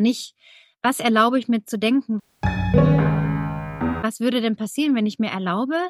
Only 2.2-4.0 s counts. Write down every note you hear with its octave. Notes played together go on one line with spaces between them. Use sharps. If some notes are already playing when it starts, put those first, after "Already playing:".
B1 G2 F#3 G#5 A6
G1 D#3 G3 B3 C#4
C#2
E2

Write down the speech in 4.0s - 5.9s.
Was würde denn passieren, wenn ich mir erlaube,